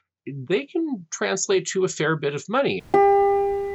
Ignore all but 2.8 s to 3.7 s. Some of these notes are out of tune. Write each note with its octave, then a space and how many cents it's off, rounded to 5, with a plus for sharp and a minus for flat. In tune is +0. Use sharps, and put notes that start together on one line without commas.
G4 +30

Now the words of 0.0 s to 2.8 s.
they can translate to a fair bit of money.